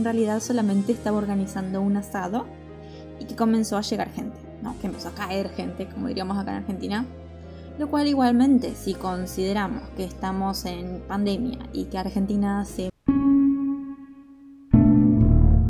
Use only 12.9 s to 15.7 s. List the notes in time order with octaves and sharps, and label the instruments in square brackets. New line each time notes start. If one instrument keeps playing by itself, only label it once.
[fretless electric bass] C#4
B2 A3 B3 D4
D#1 A2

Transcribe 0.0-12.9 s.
realidad solamente estaba organizando un asado y que comenzó a llegar gente que empezó a caer gente, como diríamos acá en Argentina. Lo cual igualmente, si consideramos que estamos en pandemia y que Argentina hace